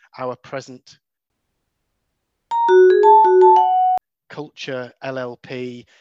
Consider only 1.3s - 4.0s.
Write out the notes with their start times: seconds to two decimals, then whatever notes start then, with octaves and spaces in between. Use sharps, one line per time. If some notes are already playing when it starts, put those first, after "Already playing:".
2.51 A#5
2.69 F#4
2.90 G#4
3.03 A5
3.25 F#4
3.41 A5
3.56 F#5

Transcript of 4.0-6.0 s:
culture, LLP.